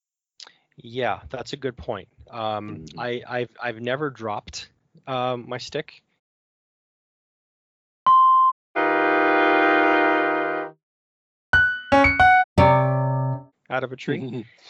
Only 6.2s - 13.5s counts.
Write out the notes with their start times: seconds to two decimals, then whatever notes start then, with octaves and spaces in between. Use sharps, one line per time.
8.06 C6
8.76 D#3 D#4 F4 G4 B4
11.53 F#6
11.92 C#4
12.04 C#7
12.20 F#5
12.58 C3 C#5 D5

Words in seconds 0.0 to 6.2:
Yeah, that's a good point. Um, Mhm. I, I've I've never dropped um, my stick